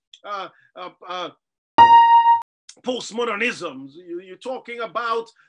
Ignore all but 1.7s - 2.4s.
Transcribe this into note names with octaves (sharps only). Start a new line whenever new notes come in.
A#5